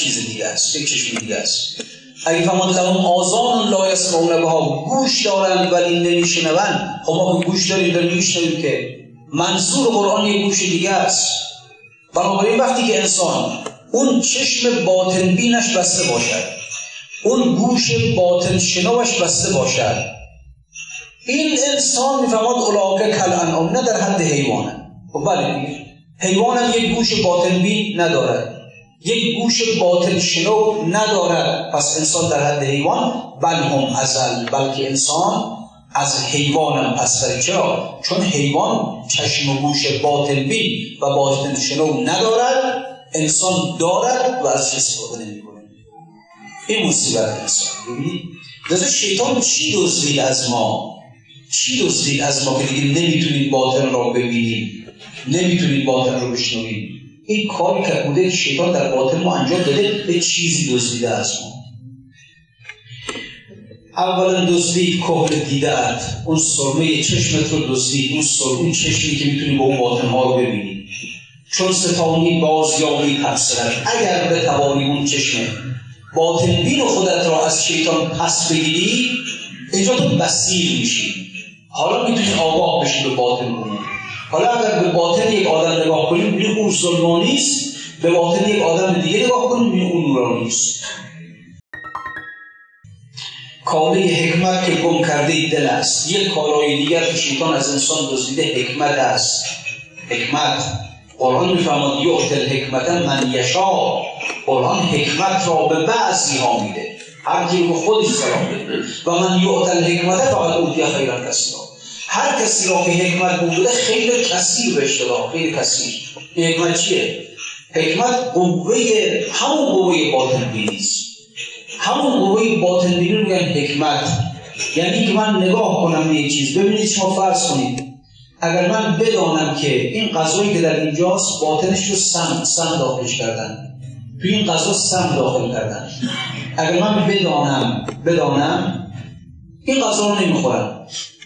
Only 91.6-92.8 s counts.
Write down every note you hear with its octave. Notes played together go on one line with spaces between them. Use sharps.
A#6
E6
C6
A#6
G#6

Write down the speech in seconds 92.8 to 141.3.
کاله حکمت که گم کرده دل است. یک کالای دیگر که شیطان از انسان دزدیده حکمت است. حکمت. قرآن می‌فهمد یعت الحکمت من یشا قرآن حکمت را به بعضی ها میده. کی به خودش سلام بده. و من یعت الحکمت فقط اوتی خیرا کسی هر کسی را که حکمت بوده خیلی کثیر به اشتباه خیلی کثیر. حکمت چیه؟ حکمت قوه همون قوه باطن بینیست همون قوه باطن بینی رو میگن حکمت. یعنی که من نگاه کنم به چیز. ببینید شما فرض کنید. اگر من بدانم که این غذایی که در اینجاست باطنش رو سم سم داخلش کردن. تو این غذا سم داخل کردن. اگر من بدانم بدانم این غذا رو نمی‌خورم.